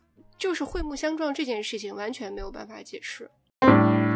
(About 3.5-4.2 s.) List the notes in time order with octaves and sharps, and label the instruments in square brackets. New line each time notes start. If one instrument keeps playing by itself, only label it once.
[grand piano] C4
A2 G3 D4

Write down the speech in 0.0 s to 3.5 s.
就是会目相撞这件事情完全没有办法解释。